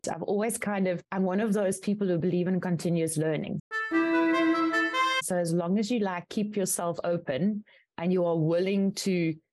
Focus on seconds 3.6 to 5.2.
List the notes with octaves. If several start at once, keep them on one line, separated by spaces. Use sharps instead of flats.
A4
E4 G4
B4
C5
E5
A4
C5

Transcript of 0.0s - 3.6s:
I've always kind of, I'm one of those people who believe in continuous learning.